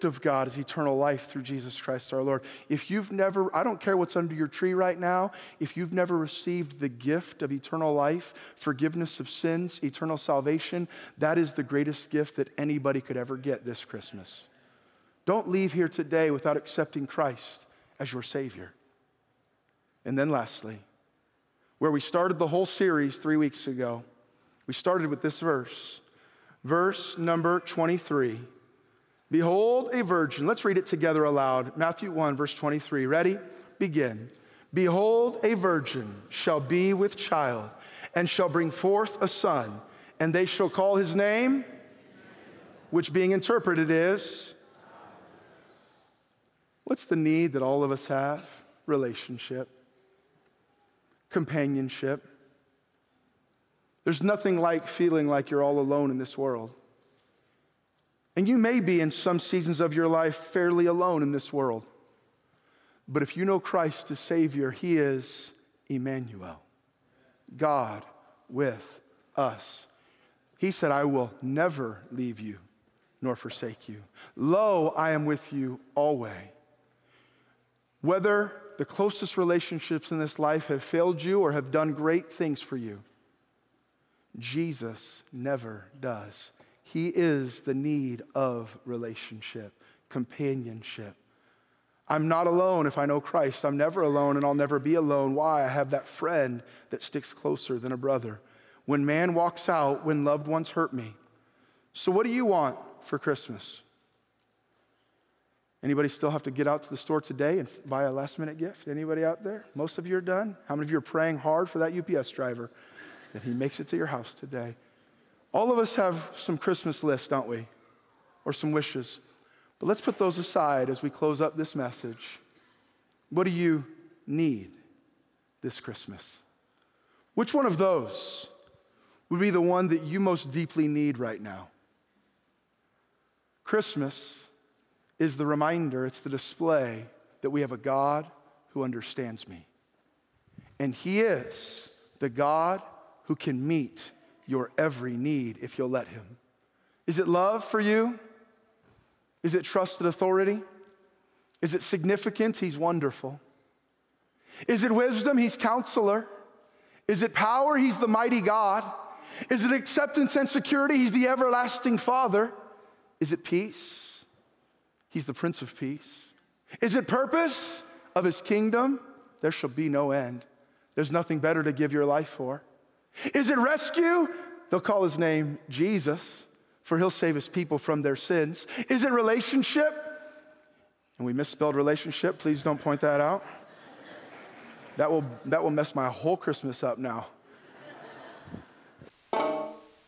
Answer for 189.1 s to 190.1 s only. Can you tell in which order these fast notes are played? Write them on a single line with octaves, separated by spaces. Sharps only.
A3 D4 D#3